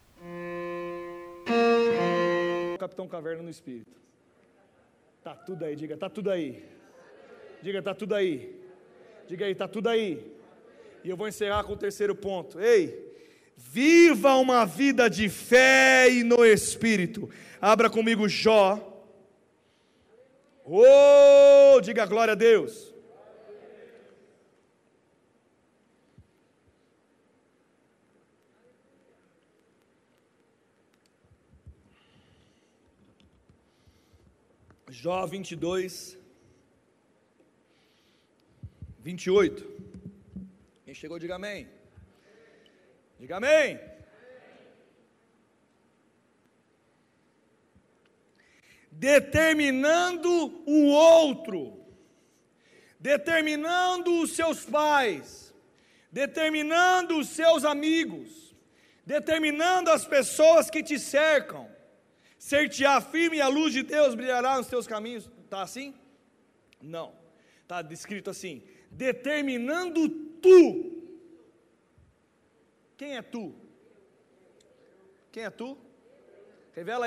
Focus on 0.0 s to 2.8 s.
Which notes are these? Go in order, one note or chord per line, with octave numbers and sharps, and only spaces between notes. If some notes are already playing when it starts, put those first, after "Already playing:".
F3
A#3
F3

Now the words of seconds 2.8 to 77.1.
capitão caverna no espírito. Tá tudo aí, diga, tá tudo aí. Diga, tá tudo aí. Diga aí, tá tudo aí. E eu vou encerrar com o terceiro ponto. Ei, viva uma vida de fé e no espírito. Abra comigo Jó. Oh, diga glória a Deus. Jó 22, 28. Quem chegou, diga amém. Diga amém. Determinando o outro, determinando os seus pais, determinando os seus amigos, determinando as pessoas que te cercam, Ser-te-á firme e a luz de Deus brilhará nos teus caminhos. Está assim? Não. Está descrito assim: determinando tu. Quem é tu? Quem é tu? Revela